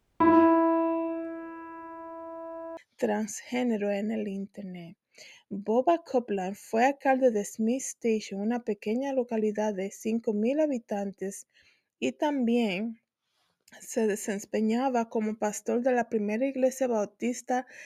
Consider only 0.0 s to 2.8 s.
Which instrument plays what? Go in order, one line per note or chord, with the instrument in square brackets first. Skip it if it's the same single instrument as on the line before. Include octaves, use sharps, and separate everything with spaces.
[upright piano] E4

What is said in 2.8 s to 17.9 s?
transgénero en el Internet. Boba Copeland fue alcalde de Smith Station, una pequeña localidad de 5.000 habitantes, y también se desempeñaba como pastor de la primera iglesia bautista